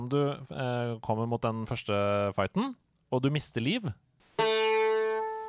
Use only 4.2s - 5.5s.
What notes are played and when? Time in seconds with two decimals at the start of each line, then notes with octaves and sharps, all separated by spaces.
4.39 A3